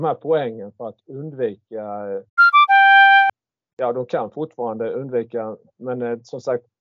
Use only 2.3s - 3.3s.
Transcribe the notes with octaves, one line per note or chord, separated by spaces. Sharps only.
F6
D6
G5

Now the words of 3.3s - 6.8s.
ja de kan fortfarande undvika, men som sagt